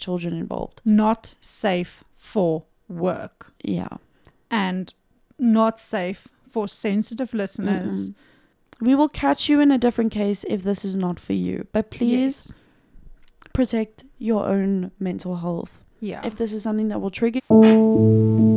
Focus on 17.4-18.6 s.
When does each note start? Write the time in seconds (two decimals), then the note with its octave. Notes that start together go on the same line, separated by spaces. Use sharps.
17.50 A3
17.95 A2
18.38 A3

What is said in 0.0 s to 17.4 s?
children involved. Not safe for work Yeah. and not safe for sensitive listeners. Mm-mm. We will catch you in a different case if this is not for you. But please Yes. protect your own mental health. Yeah. If this is something that will trigger